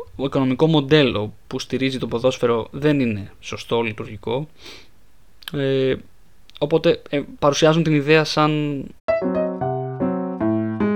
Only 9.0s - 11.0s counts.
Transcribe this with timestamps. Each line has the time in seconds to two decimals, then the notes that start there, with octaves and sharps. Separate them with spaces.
9.08 E5
9.22 F#3 C4
9.35 D#5
9.61 C3 F#5
10.00 F#3 C4
10.41 A2
10.80 G#3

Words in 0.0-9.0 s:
οικονομικό μοντέλο που στηρίζει το ποδόσφαιρο δεν είναι σωστό, λειτουργικό. Ε, οπότε ε, παρουσιάζουν την ιδέα σαν